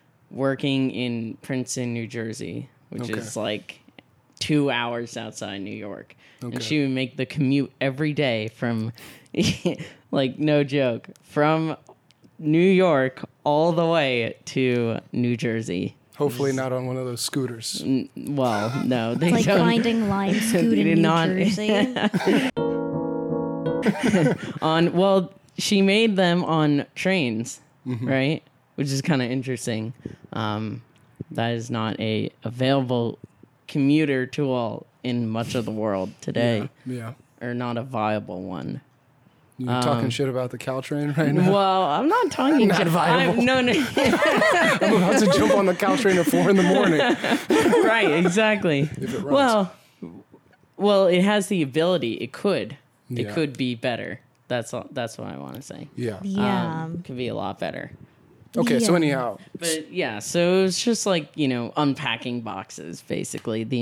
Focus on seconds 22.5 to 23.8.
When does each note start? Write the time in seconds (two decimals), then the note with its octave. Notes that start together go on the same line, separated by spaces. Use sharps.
22.57 E3 A#3 C#4 A#4
22.93 E3 A#3 C#4
23.30 E3 A#3 C#4
23.66 E3 A#3 C#4 B4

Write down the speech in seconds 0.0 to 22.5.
working in Princeton, New Jersey, which Okay. is like two hours outside New York. Okay. And she would make the commute every day from, like, no joke, from New York all the way to New Jersey. Hopefully not on one of those scooters. Well, no, they It's like don't. finding Lime Scoot in New not- Jersey.